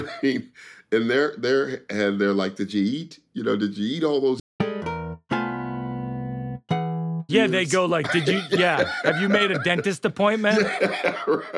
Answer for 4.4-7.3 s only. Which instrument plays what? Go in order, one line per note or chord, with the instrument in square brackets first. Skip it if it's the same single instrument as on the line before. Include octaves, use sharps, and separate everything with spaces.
[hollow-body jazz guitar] G3 G#3 G#4 A4 G5
E2 A#4
C2 A3 B3 F4 G#5 A5
E3 G#4 F#5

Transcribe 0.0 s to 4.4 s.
know I mean? And they're they're and they're like, did you eat? You know, did you eat all those?